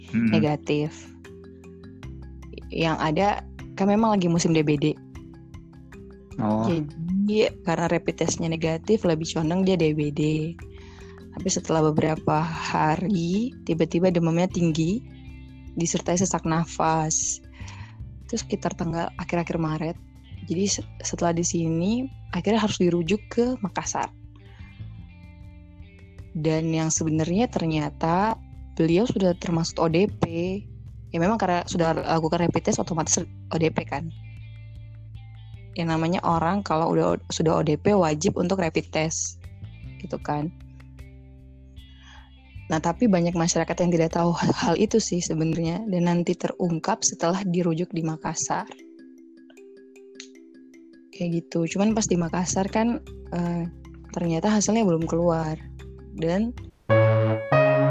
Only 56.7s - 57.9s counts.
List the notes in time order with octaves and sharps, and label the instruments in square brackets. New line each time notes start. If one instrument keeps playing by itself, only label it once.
[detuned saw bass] A2 [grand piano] C#5
[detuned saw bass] C#3 [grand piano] D#5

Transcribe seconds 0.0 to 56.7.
Mm. negatif. Yang ada kan memang lagi musim DBD. oh Jadi karena rapid testnya negatif lebih condong dia DBD. Tapi setelah beberapa hari tiba-tiba demamnya tinggi disertai sesak nafas. Itu sekitar tanggal akhir-akhir Maret. Jadi se- setelah di sini akhirnya harus dirujuk ke Makassar. Dan yang sebenarnya ternyata beliau sudah termasuk ODP. Ya memang karena sudah lakukan rapid test otomatis ODP kan. Yang namanya orang kalau udah sudah ODP wajib untuk rapid test. Gitu kan. Nah, tapi banyak masyarakat yang tidak tahu hal, itu sih sebenarnya dan nanti terungkap setelah dirujuk di Makassar. Kayak gitu. Cuman pas di Makassar kan eh, ternyata hasilnya belum keluar dan